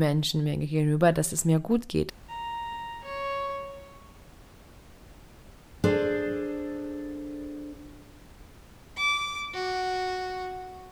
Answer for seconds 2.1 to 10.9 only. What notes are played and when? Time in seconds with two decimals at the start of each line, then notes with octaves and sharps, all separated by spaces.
2.29 A#5
3.05 C#5
5.84 D4 G#4 A4 C5
8.97 D6
9.53 F#4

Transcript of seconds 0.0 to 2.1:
Menschen mir gegenüber, dass es mir gut geht,